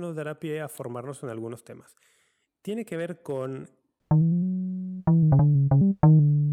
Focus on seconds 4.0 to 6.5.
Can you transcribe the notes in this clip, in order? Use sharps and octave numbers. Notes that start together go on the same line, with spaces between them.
D#3
E3
F3
F#3
E3
D#3
C#3
D3
C#3
C#3
G3
D#3
D3